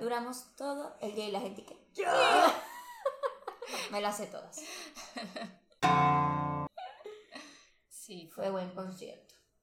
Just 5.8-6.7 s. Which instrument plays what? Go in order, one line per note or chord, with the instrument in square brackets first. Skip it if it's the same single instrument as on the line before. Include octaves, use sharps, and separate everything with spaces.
[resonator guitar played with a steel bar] F2 D3 F#5